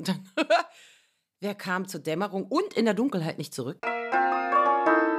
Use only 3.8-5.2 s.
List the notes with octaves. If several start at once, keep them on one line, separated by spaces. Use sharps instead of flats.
A#3 E5
C4 F4
D#6
C#5 D5
C#4
D#4 E4 A4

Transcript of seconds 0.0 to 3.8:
Und dann, wer kam zur Dämmerung und in der Dunkelheit nicht zurück?